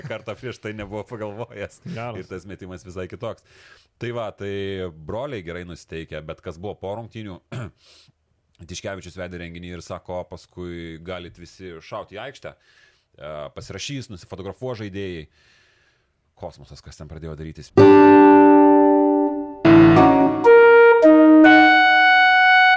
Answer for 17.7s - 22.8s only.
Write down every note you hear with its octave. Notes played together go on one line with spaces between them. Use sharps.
D4 G4
A1 D3 E4
C#4 D#4 F#4 D6
A#4
D#4
F#5